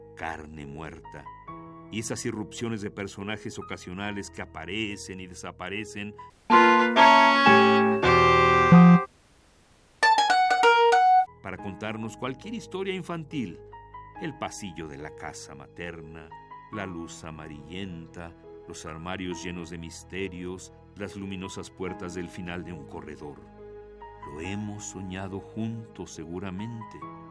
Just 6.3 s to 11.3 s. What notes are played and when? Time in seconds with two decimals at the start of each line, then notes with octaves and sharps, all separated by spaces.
6.50 A#3 F4 B4 A5 C6
6.96 C#4 C#5 E5 A5 A#5
7.46 A2 G4 G#5 E7
8.03 E2 B2 G4 C5
8.72 F3 F#5 D#6
10.03 A5
10.18 G#5
10.30 F#5
10.51 F#5
10.63 A#4
10.92 F#5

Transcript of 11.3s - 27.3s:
para contarnos cualquier historia infantil. El pasillo de la casa materna, la luz amarillenta, los armarios llenos de misterios, las luminosas puertas del final de un corredor. Lo hemos soñado juntos seguramente.